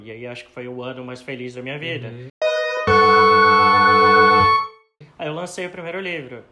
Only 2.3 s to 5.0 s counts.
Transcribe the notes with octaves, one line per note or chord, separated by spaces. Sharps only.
B4 D#5
G2 A4 B4 F#5 C#6